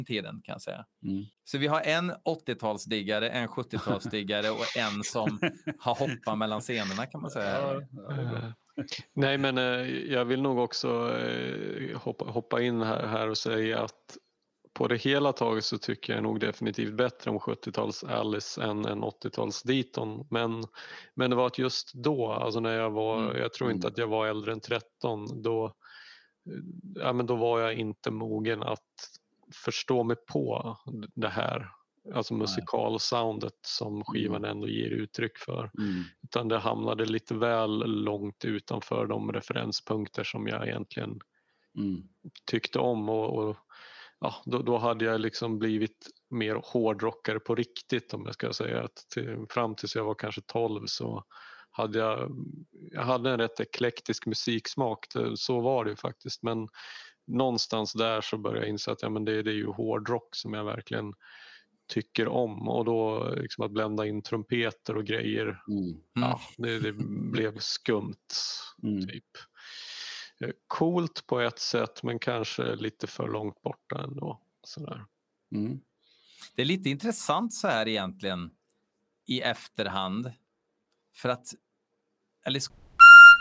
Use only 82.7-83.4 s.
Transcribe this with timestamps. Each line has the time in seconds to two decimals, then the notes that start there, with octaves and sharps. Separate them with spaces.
83.01 F6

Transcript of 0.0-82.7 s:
tiden kan jag säga. Mm. Så vi har en 80-talsdiggare, en 70-talsdiggare och en som har hoppat mellan scenerna kan man säga. Eh, Nej, men eh, jag vill nog också eh, hoppa, hoppa in här, här och säga att på det hela taget så tycker jag nog definitivt bättre om 70-tals Alice än en 80-tals Deaton. Men, men det var att just då, alltså när jag var, Mm. jag tror inte att jag var äldre än 13, då, eh, ja, men då var jag inte mogen att förstå mig på det här. Alltså musikalsoundet som skivan ändå ger uttryck för. Mm. Utan det hamnade lite väl långt utanför de referenspunkter som jag egentligen Mm. tyckte om. Och, och ja, då, då hade jag liksom blivit mer hårdrockare på riktigt om jag ska säga. Att till, fram tills jag var kanske 12 så hade jag, jag hade en rätt eklektisk musiksmak. Så var det ju faktiskt. Men någonstans där så började jag inse att ja, men det, det är ju hårdrock som jag verkligen tycker om och då liksom att blända in trumpeter och grejer Mm. ja, det, det blev skumt. Mm. Typ. Eh, Coolt på ett sätt men kanske lite för långt borta ändå. Sådär. Mm. Det är lite intressant så här egentligen i efterhand. För att Alice